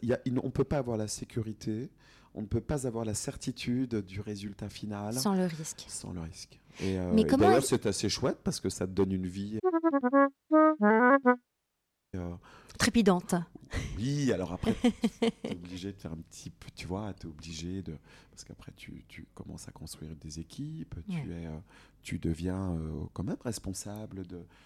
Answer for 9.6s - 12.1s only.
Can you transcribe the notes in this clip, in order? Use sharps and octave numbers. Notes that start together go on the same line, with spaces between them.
F#4
E4
E4
C#4
B3
C#4
D#4
G#3
A3
B3
C#4
B3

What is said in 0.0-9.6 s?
Il- on ne peut pas avoir la sécurité, on ne peut pas avoir la certitude du résultat final Sans le risque. sans le risque. Et, euh, et d'ailleurs, est- c'est assez chouette parce que ça te donne une vie.